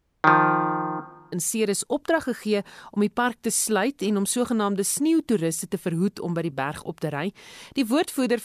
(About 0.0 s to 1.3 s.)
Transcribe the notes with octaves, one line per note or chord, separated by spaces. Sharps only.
D#3 F3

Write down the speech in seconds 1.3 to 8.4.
in Ceres opdrag gegee om die park te sluit en om sogenaamde sneeutoeriste te verhoed om by die berg op te ry. Die woordvoerder